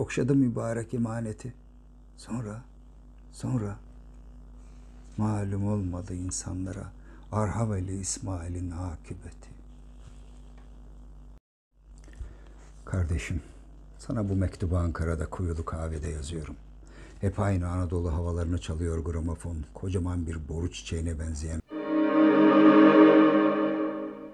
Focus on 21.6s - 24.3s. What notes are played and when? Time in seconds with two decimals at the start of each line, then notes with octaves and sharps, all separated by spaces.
21.72 D#3 G#3 C#4 D#4 D5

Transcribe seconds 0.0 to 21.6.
okşadı mübarek emaneti. Sonra, sonra malum olmadı insanlara Arhaveli İsmail'in akıbeti. Kardeşim, sana bu mektubu Ankara'da kuyulu kahvede yazıyorum. Hep aynı Anadolu havalarını çalıyor gramofon, kocaman bir boru çiçeğine benzeyen